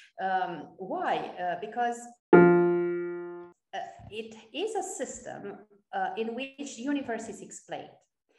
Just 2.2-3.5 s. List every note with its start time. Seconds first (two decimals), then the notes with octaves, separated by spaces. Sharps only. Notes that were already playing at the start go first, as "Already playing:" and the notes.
2.33 F3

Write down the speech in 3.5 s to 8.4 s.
uh, it is a system uh, in which universe is explained.